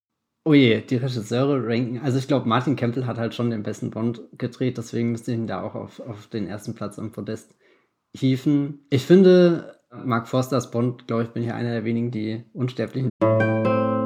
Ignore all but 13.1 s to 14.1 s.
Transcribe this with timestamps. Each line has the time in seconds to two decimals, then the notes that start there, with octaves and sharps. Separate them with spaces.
13.21 A2
13.40 G5
13.65 C4